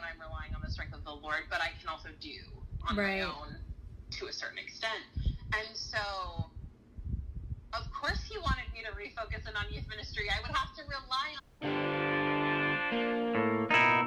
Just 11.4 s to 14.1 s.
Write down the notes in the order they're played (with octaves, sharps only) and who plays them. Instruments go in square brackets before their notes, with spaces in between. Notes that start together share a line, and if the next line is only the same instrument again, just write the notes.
[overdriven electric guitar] D3 G3 [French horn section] F3 D4
[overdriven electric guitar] A#3
[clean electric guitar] A2
[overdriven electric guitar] B2 A#3 [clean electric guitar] D#4 E4